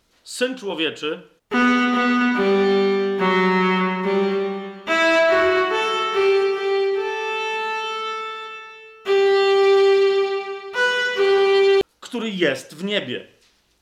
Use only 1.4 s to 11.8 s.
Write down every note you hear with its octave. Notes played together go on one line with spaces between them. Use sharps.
B3
B3
G3
F#3
G3
E4
F#4
A4
G4
G4
A4
G4
B4
G4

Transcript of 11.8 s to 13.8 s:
który jest w niebie.